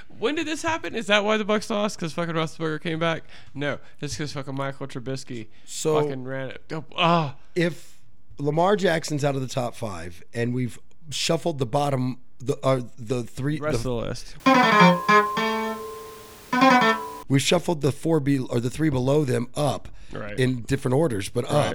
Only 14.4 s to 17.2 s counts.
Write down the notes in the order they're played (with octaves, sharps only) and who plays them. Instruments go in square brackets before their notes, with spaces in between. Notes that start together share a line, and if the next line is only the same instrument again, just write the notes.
[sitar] C4
B3
A3
G#3
F3
G#3
A3
B3
C4
B3
A3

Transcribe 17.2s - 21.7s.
we shuffled the four be or the three below them up Right. in different orders, but Right.